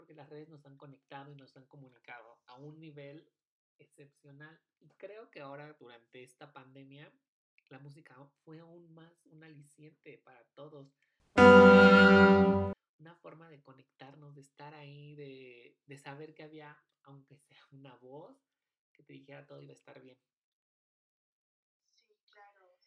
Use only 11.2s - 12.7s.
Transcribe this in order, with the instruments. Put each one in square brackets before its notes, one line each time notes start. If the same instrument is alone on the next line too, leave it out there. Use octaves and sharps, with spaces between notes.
[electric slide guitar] F#2 [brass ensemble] G3 [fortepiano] B3 [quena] F6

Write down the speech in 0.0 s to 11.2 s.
Porque las redes nos han conectado y nos han comunicado a un nivel excepcional. Y creo que ahora, durante esta pandemia, la música fue aún más un aliciente para todos.